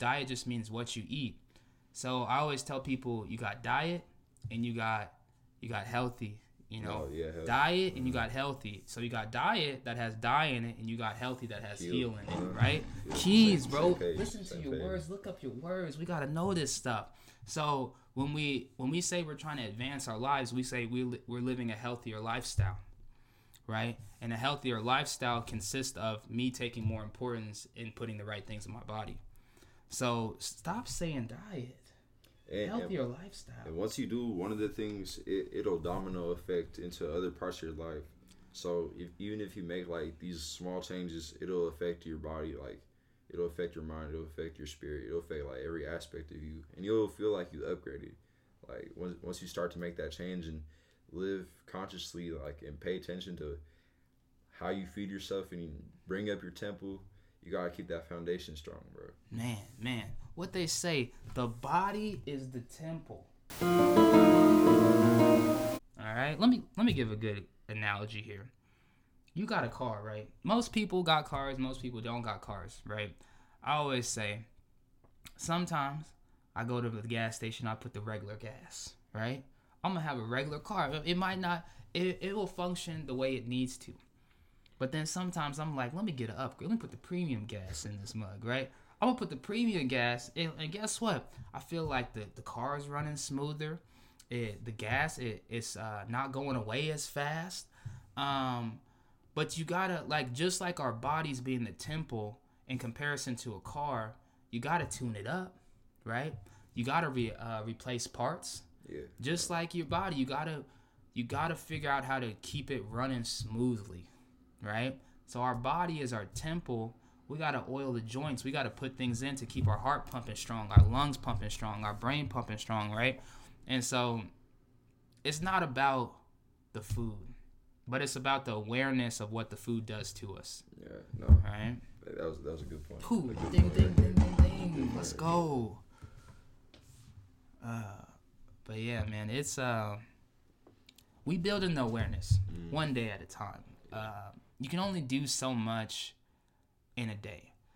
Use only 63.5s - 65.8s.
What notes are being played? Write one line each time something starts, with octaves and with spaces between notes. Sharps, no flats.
F3
D4
A3 E4
F3 D#4
F3
A3
A#2 E4
A#2
A#2
D#4
D#4
C4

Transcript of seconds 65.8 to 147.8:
All right? Let me let me give a good analogy here. You got a car, right? Most people got cars, most people don't got cars, right? I always say sometimes I go to the gas station, I put the regular gas, right? I'm gonna have a regular car. It might not, it, it will function the way it needs to. But then sometimes I'm like, let me get an upgrade. Let me put the premium gas in this mug, right? I'm gonna put the premium gas, in, and guess what? I feel like the, the car is running smoother. It, the gas it, it's uh, not going away as fast. Um, but you gotta like just like our bodies being the temple in comparison to a car, you gotta tune it up, right? You gotta re, uh, replace parts Yeah. just like your body you gotta you gotta figure out how to keep it running smoothly right so our body is our temple we gotta oil the joints we gotta put things in to keep our heart pumping strong our lungs pumping strong our brain pumping strong right and so it's not about the food but it's about the awareness of what the food does to us Yeah. No. right That was that was a good point. Pooh, A good ding, point ding, right there. ding, ding, ding. Let's go. Uh, but yeah, man, it's uh, we building the awareness one day at a time. Uh, you can only do so much in a day,